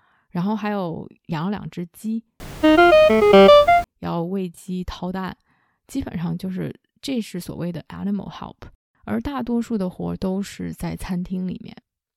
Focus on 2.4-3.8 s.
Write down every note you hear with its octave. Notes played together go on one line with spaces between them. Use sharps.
D#4
F4
D#5
A3
G#4
G3
D5
F5